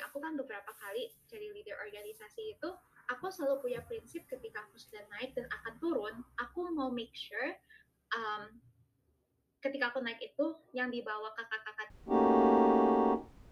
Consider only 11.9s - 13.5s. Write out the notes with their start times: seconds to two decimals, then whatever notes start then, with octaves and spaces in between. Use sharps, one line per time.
12.09 A3 A#3 C#4 D#4 F#4 G4